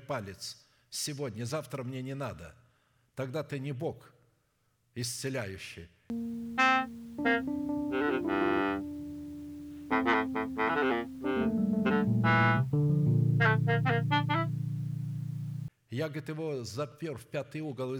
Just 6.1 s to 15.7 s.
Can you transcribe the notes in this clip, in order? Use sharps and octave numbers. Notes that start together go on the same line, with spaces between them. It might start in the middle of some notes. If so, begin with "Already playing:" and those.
Already playing: A#3
C4
D4
A#3 C4
D4
D4
C3
D3
F4
C3
G2 E4
F4
D4
A2 C4
A#2
A2
A2
A2
E3
D3
C3
A#2
C3 D4
A#3
A3
G3
A3
C3
D3 G3
A#2
A#2 E3
A#2
C3
D3
F3
A#2
A#3
A3
A#3
C4
A#3
D4
D4
E4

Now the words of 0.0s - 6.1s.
палец сегодня, завтра мне не надо, тогда Ты не Бог– исцеляющий.